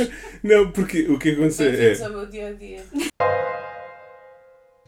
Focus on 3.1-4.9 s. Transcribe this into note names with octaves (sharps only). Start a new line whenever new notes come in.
B4 C5 D#5 F5 G#5 C6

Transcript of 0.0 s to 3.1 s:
Não, porque o que aconteceu é. Ao meu dia a dia.